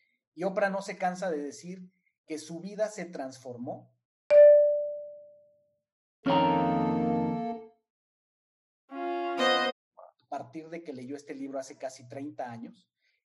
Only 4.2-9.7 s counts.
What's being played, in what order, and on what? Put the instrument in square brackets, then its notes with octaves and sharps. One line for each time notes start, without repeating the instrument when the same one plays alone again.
[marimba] D5
[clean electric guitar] F2 D#3 [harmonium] A#3 A4 [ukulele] C#4 A#5
[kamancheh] C#4 F4
[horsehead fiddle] B3 C5 [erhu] D#5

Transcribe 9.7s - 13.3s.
a partir de que leyó este libro hace casi 30 años.